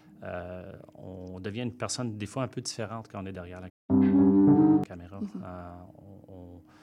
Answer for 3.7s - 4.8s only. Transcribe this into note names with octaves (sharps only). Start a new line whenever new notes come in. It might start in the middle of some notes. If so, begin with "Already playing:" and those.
G2 C4
C#4
G2
D4
D3
D#4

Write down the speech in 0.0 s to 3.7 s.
euh, on devient une personne des fois un peu différente quand on est derrière la